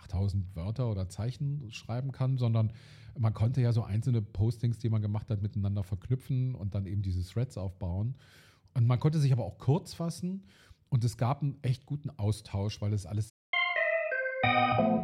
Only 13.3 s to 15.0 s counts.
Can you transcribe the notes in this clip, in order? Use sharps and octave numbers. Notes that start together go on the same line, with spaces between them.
F5 C6
D#5 E5
C5
A#2 B3 D#5 F#5 G5 D#6
F3 A3 B3